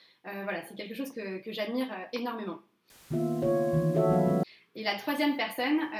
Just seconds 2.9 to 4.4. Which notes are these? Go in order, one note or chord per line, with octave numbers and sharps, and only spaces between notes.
D#3 A#3 B3 F4 E5
C#3 A3 F4 C#5
D#3 E3
F#4 A4 C#5 E5
F3 F#3 B3 B4 F5
G#3 A3 C#4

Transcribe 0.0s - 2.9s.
voilà, c'est quelque chose que j'admire énormément.